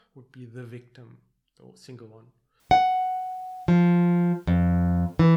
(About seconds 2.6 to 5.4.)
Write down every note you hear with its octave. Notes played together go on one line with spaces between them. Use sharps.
F#5
F3
F2
E3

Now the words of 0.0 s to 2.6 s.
would be the victim, so single one.